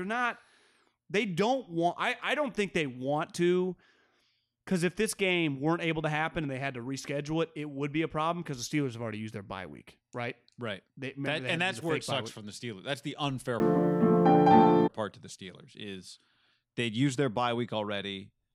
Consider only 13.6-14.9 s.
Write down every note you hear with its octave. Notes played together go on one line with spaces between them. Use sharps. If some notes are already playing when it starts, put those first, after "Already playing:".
Already playing: D3 F3 A3
D3
F3 A3
D3 G5
G5
F3 A3 A5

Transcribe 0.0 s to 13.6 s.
not, they don't want, I, I don't think they want to, because if this game weren't able to happen and they had to reschedule it, it would be a problem because the Steelers have already used their bye week, right? Right. They, That, they and that's where it sucks week. from the Steelers. That's the unfair